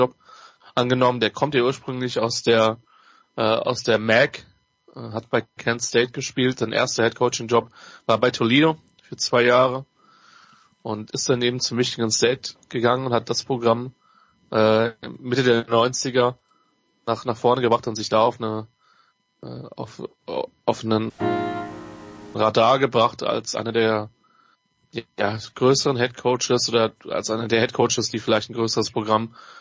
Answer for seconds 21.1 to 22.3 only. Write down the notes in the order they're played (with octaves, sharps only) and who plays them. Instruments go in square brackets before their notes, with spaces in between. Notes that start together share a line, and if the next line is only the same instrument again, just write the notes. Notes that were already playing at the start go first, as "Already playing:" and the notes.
[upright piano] A#1 G#2 F3 G#3 D#4 [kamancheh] F4